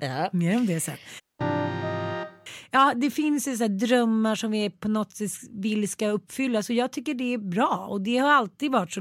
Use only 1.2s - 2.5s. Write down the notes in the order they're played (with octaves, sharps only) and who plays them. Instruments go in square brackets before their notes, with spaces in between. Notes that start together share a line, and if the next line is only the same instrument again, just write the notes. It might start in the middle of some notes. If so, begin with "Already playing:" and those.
[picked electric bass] G#2 C3 E3 [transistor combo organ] F3 G4 A#5 [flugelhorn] D4
[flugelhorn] D#5